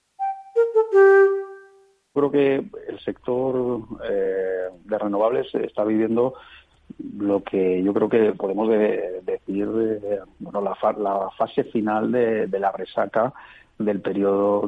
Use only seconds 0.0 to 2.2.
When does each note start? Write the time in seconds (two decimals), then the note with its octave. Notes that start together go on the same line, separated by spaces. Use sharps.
0.20 G5
0.56 A#4
0.74 A4
0.92 G4